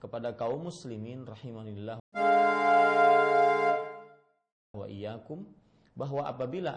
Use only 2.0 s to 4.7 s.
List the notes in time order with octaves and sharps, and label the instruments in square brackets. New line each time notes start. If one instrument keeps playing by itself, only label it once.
[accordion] D3 G#3 F5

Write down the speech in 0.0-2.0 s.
kepada kaum muslimin rahimanillah